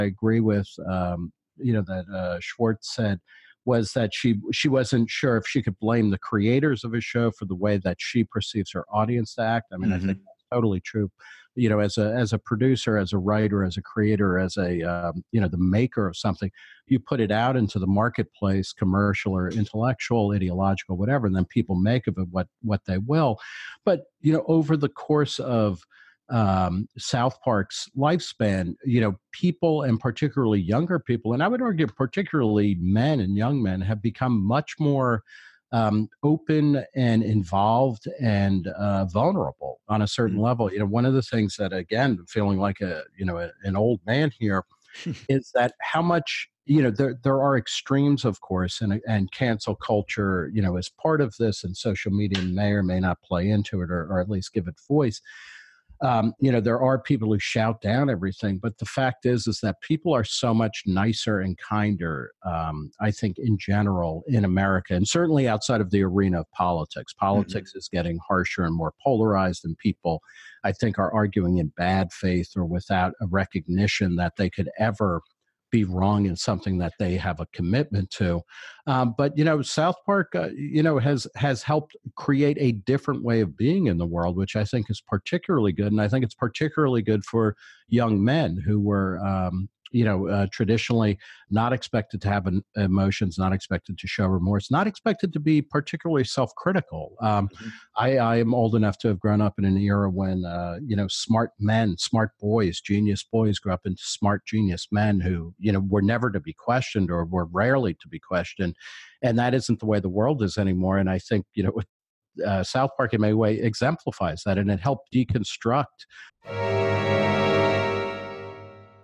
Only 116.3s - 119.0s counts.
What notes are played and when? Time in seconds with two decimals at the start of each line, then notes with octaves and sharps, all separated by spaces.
116.48 G1 G#2 G4 A#4 C#5 E5